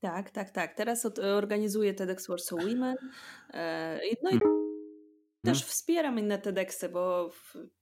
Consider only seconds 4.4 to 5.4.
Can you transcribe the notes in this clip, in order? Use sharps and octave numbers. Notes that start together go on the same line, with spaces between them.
D#4 G#4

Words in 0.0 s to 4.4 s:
Tak, tak, tak. Teraz organizuję TEDx Warsaw Women. E, no i mhm.